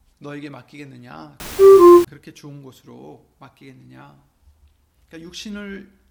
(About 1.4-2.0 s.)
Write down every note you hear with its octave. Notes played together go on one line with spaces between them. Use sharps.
G4
F4